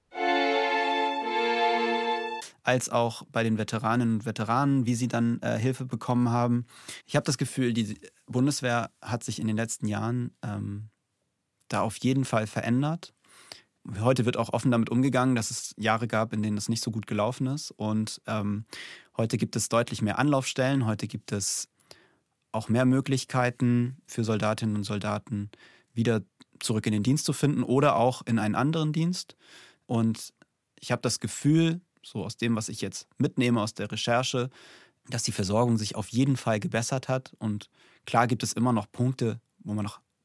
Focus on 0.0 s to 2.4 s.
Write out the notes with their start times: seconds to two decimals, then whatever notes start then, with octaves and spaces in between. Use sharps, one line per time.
0.16 C#4 F4 A4 F#5
0.70 A5
1.23 A#3 F4 A4 A5